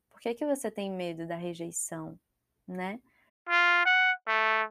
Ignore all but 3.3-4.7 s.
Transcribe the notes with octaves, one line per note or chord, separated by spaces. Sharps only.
F4
F#5
A3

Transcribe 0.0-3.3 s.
Por que, que você tem medo da rejeição, né?